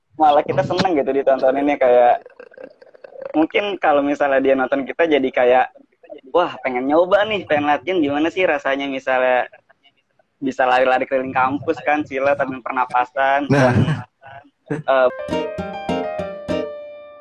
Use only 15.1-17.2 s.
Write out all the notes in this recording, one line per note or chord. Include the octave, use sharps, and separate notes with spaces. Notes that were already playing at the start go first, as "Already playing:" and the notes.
Already playing: C5
D5
C4 D#4 A#4
D#5
G3 G5
G5
C4 D#4 A#4 F5
D#5
G3 D5
C4 D#4 A#4 D5